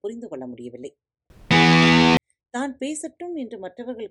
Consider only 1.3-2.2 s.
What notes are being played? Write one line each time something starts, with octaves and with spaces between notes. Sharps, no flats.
E3 B3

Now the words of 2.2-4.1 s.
தான் பேசட்டும் என்று மற்றவர்கள்